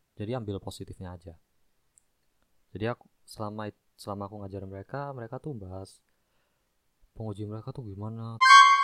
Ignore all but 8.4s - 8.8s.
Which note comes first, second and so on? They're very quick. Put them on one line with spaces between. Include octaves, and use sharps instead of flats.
C6 G6 C#6